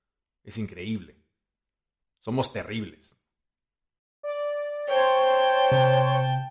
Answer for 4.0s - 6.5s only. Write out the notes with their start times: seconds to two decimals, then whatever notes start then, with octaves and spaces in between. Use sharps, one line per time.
4.23 D5
4.88 C5 C#5 G5 A5
5.72 C3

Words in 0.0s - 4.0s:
Es increíble. Somos terribles.